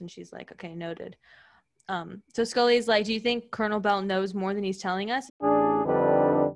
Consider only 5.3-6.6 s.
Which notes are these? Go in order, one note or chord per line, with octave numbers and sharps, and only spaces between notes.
A1 D4 G#4
F2 D3 G3 D4 D#4 B4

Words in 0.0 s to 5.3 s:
And she's like, "Okay, noted." Um, so Scully's like, "Do you think Colonel Belt knows more than he's telling us?"